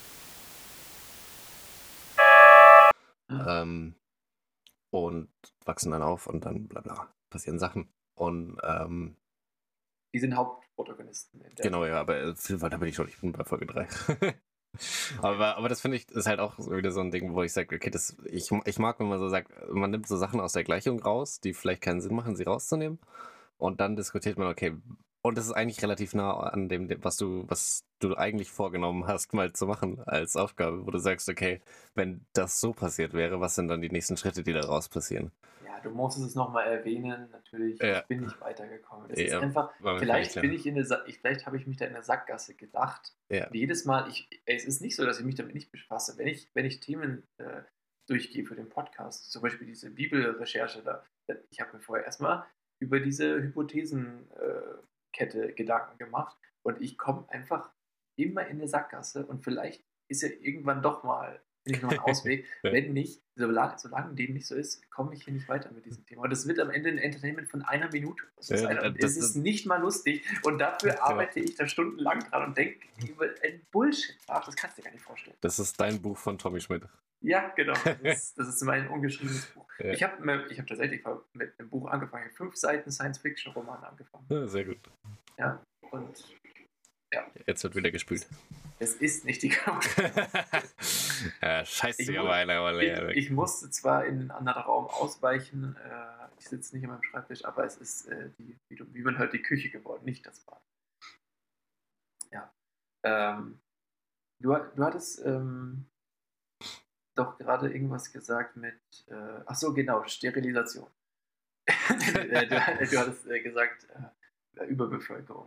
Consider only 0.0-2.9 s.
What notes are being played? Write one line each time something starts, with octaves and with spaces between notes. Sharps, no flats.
C#5 D5 E5 G#5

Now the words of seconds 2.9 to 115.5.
Ah. Ähm, und wachsen dann auf und dann bla bla. Passieren Sachen. Und ähm, Die sind Hauptprotagonisten. Genau, ja, aber äh, viel weiter bin ich schon, ich bin bei Folge 3. aber, aber das finde ich, ist halt auch wieder so ein Ding, wo ich sage, okay, das, ich, ich mag, wenn man so sagt, man nimmt so Sachen aus der Gleichung raus, die vielleicht keinen Sinn machen, sie rauszunehmen. Und dann diskutiert man, okay, und das ist eigentlich relativ nah an dem, was du, was du eigentlich vorgenommen hast, mal zu machen als Aufgabe, wo du sagst, okay, wenn das so passiert wäre, was sind dann die nächsten Schritte, die daraus passieren? Ja, du musstest es nochmal erwähnen. Natürlich Ja. ich bin nicht weitergekommen. Das Ja, ist einfach, vielleicht bin ich in eine, ich, vielleicht habe ich mich da in der Sackgasse gedacht. Ja. Jedes Mal, ich, es ist nicht so, dass ich mich damit nicht befasse. Wenn ich, wenn ich Themen äh, durchgehe für den Podcast, zum Beispiel diese Bibelrecherche da, ich habe mir vorher erstmal über diese Hypothesenkette äh, Gedanken gemacht und ich komme einfach immer in eine Sackgasse und vielleicht ist ja irgendwann doch mal ich noch einen Ausweg. Ja. Wenn nicht, solange, solange dem nicht so ist, komme ich hier nicht weiter mit diesem Thema. Und das wird am Ende ein Entertainment von einer Minute. Das ist Ja, einer, das- es ist nicht mal lustig. Und dafür Ja. arbeite ich da stundenlang dran und denke über ein Bullshit nach. Das kannst du dir gar nicht vorstellen. Das ist dein Buch von Tommy Schmidt. Ja, genau. Das ist, das ist mein ungeschriebenes Buch. Ja. Ich habe ich hab tatsächlich mit einem Buch angefangen. Ich habe fünf Seiten Science-Fiction-Roman angefangen. Ja, sehr gut. Und Jetzt wird wieder gespült. es ist nicht die Couch. ja, scheiße, Ich aber einer war Ich, leer. ich musste zwar in einen anderen Raum ausweichen, äh, ich sitze nicht an meinem Schreibtisch, aber es ist, äh, die, wie, wie man hört, die Küche geworden, nicht das Bad. Ja. Ähm, du, du hattest ähm, doch gerade irgendwas gesagt mit, äh, ach so, genau, Sterilisation. Äh, du, du hattest äh, gesagt, äh, Überbevölkerung.